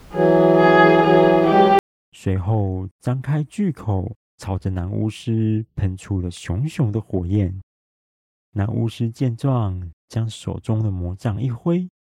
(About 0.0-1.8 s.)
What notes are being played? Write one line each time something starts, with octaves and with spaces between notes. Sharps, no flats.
E3 F#3 G#4
G#4
E3 F#3 G#4
F#3 G#3 G4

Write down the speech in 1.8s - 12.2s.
随后张开巨口，朝着男巫师喷出了熊熊的火焰。男巫师见状，将手中的魔杖一挥，